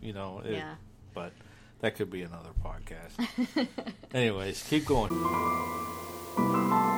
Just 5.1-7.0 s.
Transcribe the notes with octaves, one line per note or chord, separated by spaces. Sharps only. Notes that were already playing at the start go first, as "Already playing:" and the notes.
Already playing: F2 E3 B3 B5 D6
C6
B5 D6
C2 C3 G3 B3 B5 D6
C6 E6
A5 C6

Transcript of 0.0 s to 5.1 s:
You know. It, Yeah. But that could be another podcast. Anyways, keep going.